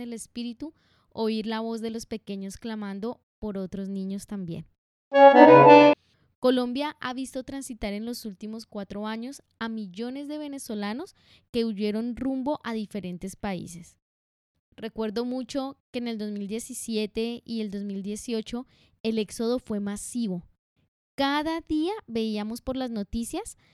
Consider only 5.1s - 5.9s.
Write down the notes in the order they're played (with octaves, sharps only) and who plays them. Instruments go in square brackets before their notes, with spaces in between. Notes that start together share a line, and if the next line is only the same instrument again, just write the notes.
[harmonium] C#4 [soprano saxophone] C#5
[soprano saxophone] B3 [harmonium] D4 D#4
[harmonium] C#3 B4 [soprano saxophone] D#4
[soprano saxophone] D4 [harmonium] A5